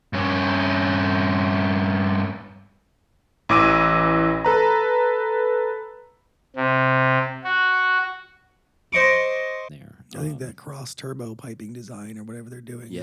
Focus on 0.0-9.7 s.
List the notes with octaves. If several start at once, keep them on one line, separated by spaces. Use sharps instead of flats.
G2 C#4
A1 E3 D6 E6 D#7
A4 B4 A#5
C3
F#4
C5 D#5 C#6 D6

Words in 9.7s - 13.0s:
there. I think Um, that cross turbo piping design or whatever they're doing Yeah.